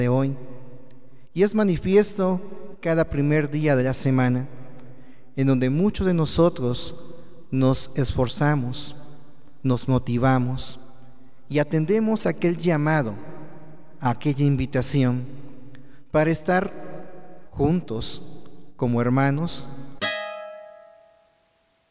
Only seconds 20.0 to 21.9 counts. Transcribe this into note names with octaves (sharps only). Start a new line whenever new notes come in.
D#5 E5 G#5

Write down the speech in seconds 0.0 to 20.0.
de hoy y es manifiesto cada primer día de la semana en donde muchos de nosotros nos esforzamos, nos motivamos y atendemos aquel llamado aquella invitación para estar juntos como hermanos